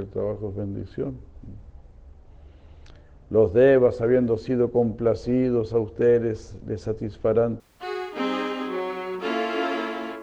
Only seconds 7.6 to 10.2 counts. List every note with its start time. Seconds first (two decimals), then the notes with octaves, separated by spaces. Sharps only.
7.81 F#4 G#4
8.16 G3 C4 D#4 G#4
8.67 F#3
9.20 A#3 C#4 E4 F4 A4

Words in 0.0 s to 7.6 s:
y el trabajo es bendición. Los devas, habiendo sido complacidos a ustedes, les satisfarán